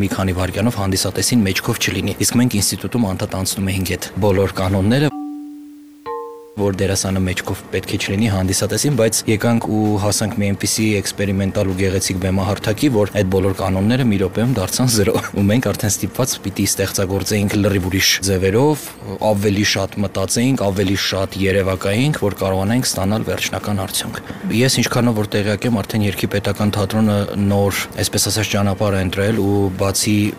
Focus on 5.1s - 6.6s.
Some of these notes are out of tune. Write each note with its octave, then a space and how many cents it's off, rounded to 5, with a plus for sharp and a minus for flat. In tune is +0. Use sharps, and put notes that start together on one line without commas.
D4 +0 F#5 +35
A#4 +0 A5 -5 C6 +0